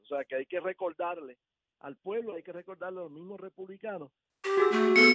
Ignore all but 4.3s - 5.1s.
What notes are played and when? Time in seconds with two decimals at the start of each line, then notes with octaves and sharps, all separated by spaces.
4.44 G4
4.57 F#4 G#4 E6
4.72 A3
4.96 B3 A4 C#7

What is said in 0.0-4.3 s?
O sea, que hay que recordarle al pueblo, hay que recordarle a los mismos republicanos